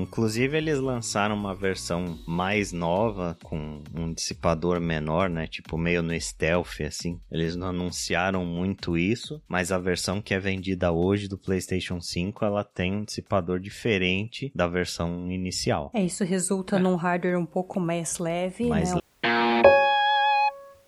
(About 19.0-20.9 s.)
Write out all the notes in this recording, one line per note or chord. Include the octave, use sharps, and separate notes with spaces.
A#2
C#5 G#5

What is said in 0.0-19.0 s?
Inclusive eles lançaram uma versão mais nova com um dissipador menor, né? Tipo meio no stealth, assim. Eles não anunciaram muito isso, mas a versão que é vendida hoje do PlayStation 5, ela tem um dissipador diferente da versão inicial. É, isso resulta num hardware um pouco mais leve, Mais né?